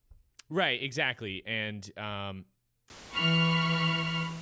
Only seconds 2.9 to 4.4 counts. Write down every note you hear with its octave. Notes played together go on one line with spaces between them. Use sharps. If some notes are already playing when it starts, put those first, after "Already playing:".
E3 B5 C#6 F6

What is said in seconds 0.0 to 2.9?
Right, exactly. And um